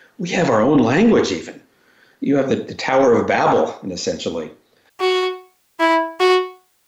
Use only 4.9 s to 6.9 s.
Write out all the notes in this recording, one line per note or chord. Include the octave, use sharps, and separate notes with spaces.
F#4
E4
F#4